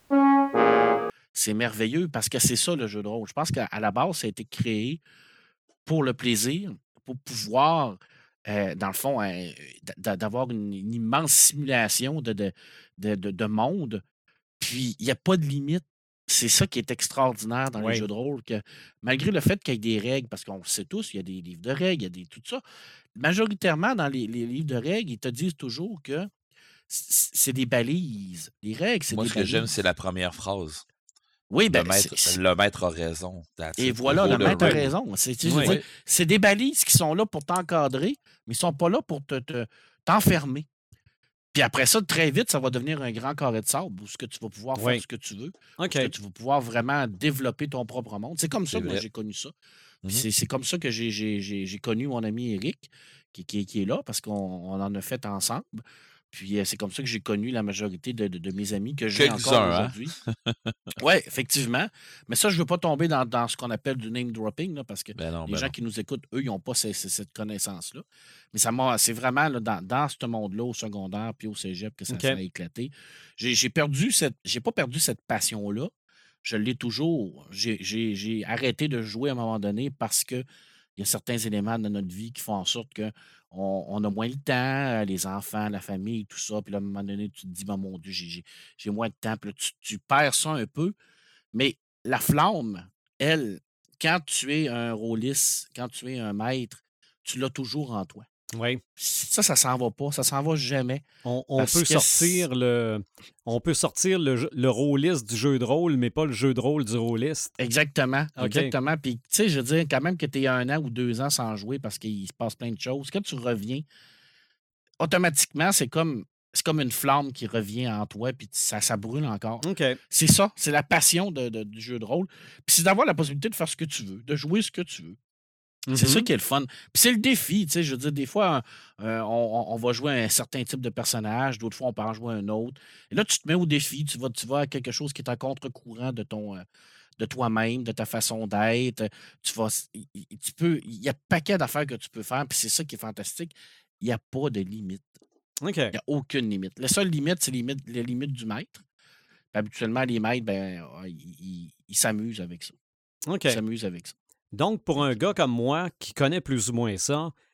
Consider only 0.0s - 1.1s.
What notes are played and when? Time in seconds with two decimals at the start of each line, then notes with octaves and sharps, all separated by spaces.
0.10 C#4
0.53 A1 A#2 G#4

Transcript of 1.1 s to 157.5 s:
c'est merveilleux parce que c'est ça le jeu de rôle. Je pense qu'à la base, ça a été créé pour le plaisir, pour pouvoir, euh, dans le fond, euh, d'a- d'avoir une, immense simulation de, de, de- de monde. Puis, il n'y a pas de limite. C'est ça qui est extraordinaire dans Oui. les jeux de rôle, que malgré le fait qu'il y ait des règles, parce qu'on le sait tous, il y a des livres de règles, il y a des, tout ça, majoritairement dans les, les livres de règles, ils te disent toujours que c'est des balises. Les règles, c'est Moi, des ce que j'aime, balises. c'est la première phrase. Oui, ben, le, maître, le maître a raison. Et voilà, le maître a raison. C'est Oui. des balises qui sont là pour t'encadrer, mais ils sont pas là pour te, te- t'enfermer. Puis après ça, très vite, ça va devenir un grand carré de sable où ce que tu vas pouvoir Oui. faire ce que tu veux. OK. que tu vas pouvoir vraiment développer ton propre monde. C'est comme ça que moi, j'ai connu ça. Mhm. c'est- comme ça que j'ai- connu mon ami Eric, qui, qui- qui est là, parce qu'on on en a fait ensemble. Puis euh, c'est comme ça que j'ai connu la majorité de, de- de mes amis que j'ai encore Quelques-uns, hein? aujourd'hui. oui, effectivement. Mais ça, je ne veux pas tomber dans, dans ce qu'on appelle du name dropping, là, parce que Ben non, les ben gens non. qui nous écoutent, eux, ils n'ont pas ce- ce- cette connaissance-là. Mais ça m'a, c'est vraiment là, dans, dans ce monde-là, au secondaire puis au cégep, que ça, OK. ça a éclaté. J'ai, perdu cette, j'ai pas perdu cette passion-là. Je l'ai toujours. J'ai arrêté de jouer à un moment donné parce que il y a certains éléments de notre vie qui font en sorte qu'on on a moins le temps, euh, les enfants, la famille, tout ça. Puis là, à un moment donné, tu te dis, Ben, mon Dieu, j'ai, moins de temps. Puis tu, tu perds ça un peu. Mais la flamme, elle, quand tu es un rôliste, quand tu es un maître, tu l'as toujours en toi. Oui. Ça, ça s'en va pas. Ça s'en va jamais. On, peut sortir le on peut sortir le, jeu- le rôliste du jeu de rôle, mais pas le jeu de rôle du rôliste. Exactement. Exactement. Puis, tu sais, je veux dire, quand même que tu es un an ou deux ans sans jouer parce qu'il se passe plein de choses, quand tu reviens, automatiquement, c'est comme. C'est comme une flamme qui revient en toi, puis ça, ça brûle encore. C'est ça, c'est la passion de- de- du jeu de rôle. Puis c'est d'avoir la possibilité de faire ce que tu veux, de jouer ce que tu veux. C'est Mhm. ça qui est le fun. Puis c'est le défi, tu sais, je veux dire, des fois, euh, on, va jouer un certain type de personnage, d'autres fois, on peut en jouer un autre. Et là, tu te mets au défi, tu vas, tu vas à quelque chose qui est à contre-courant de ton euh, de toi-même, de ta façon d'être. Tu vas, tu peux, il y a un paquet d'affaires que tu peux faire, puis c'est ça qui est fantastique. Il n'y a pas de limite. Il n'y a aucune limite. La seule limite, c'est les limites, les limites du maître. Puis habituellement, les maîtres, ben, euh, ils, s'amusent avec ça. Ils s'amusent avec ça. Donc, pour un gars comme moi qui connaît plus ou moins ça,